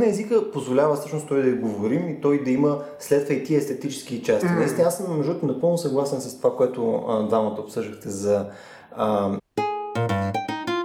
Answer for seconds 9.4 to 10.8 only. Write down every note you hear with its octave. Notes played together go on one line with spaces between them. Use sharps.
G#4
A#2
G2
G5
D#4
F4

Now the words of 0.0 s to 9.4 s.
на езика позволява всъщност той да я говорим и той да има следва и тия естетически части. Mm. Наистина, аз съм между другото напълно съгласен с това, което а, двамата обсъждахте за а,